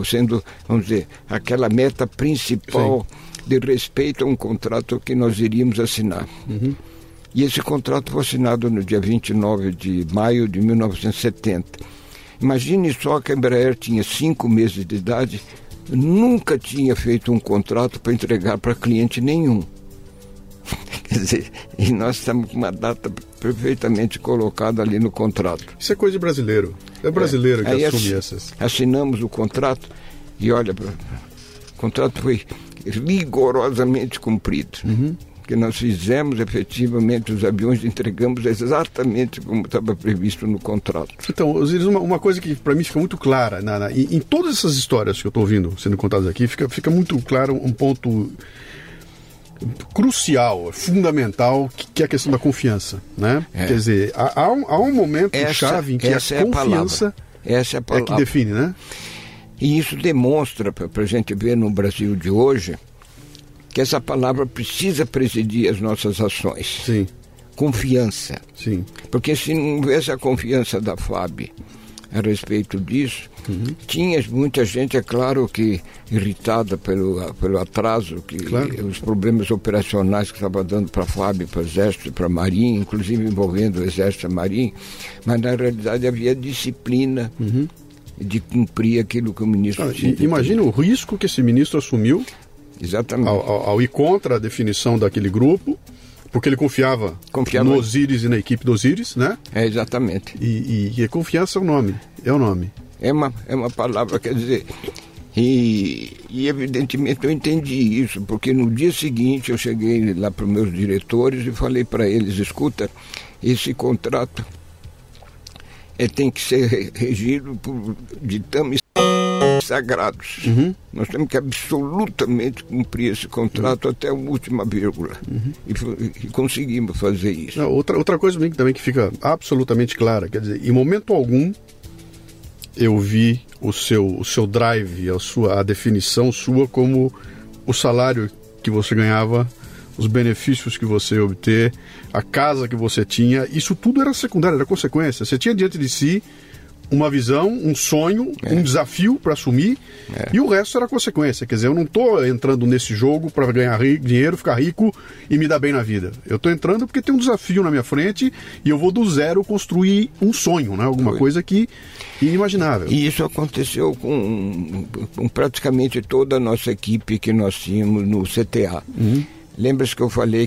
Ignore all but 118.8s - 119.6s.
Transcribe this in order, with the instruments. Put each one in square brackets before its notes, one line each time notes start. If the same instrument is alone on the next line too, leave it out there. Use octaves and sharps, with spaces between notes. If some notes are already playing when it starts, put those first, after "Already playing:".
[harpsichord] F#3 B3
C#3